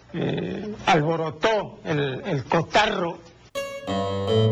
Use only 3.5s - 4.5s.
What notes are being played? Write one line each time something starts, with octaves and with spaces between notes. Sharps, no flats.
C#5
G2
A2